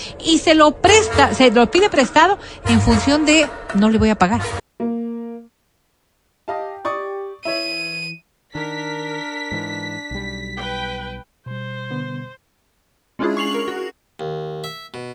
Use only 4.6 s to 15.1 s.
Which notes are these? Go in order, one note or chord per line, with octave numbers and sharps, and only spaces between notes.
A#3
G4 D#5 F5 A5
D5 C#6 D#6
E3 C#5 E5 D#7
D#3 D4 A#4 B6
G#2 E3
B1 G3
B4 G5
B2 G3 C5
D3 B3
G#3 C#4 D4 E4 F4 G#4
C#6 C7 F7 F#7
A#4
F#4
D#2
E5
B2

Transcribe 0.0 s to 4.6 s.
y se lo presta, se lo pide prestado en función de no le voy a pagar.